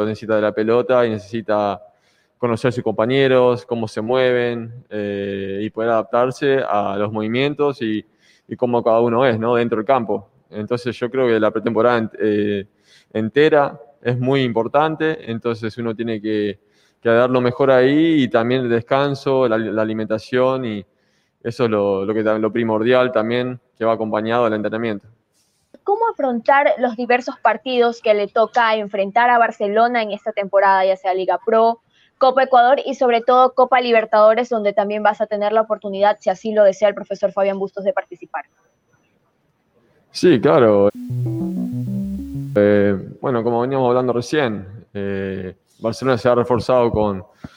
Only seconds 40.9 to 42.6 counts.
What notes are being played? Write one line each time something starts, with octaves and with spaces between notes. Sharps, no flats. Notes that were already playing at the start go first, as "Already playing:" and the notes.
B3
B2
E4
F#3
B3
B2
G3
C#2
C#4
C#3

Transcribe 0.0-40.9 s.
necesita de la pelota y necesita conocer a sus compañeros, cómo se mueven eh, y poder adaptarse a los movimientos y, cómo cada uno es ¿no? dentro del campo. Entonces yo creo que la pretemporada eh, entera es muy importante, entonces uno tiene que, que, dar lo mejor ahí y también el descanso, la, alimentación y eso es lo, lo, que, lo primordial también que va acompañado al entrenamiento. ¿Cómo afrontar los diversos partidos que le toca enfrentar a Barcelona en esta temporada, ya sea Liga Pro, Copa Ecuador y sobre todo Copa Libertadores, donde también vas a tener la oportunidad, si así lo desea el profesor Fabián Bustos, de participar. Sí, claro.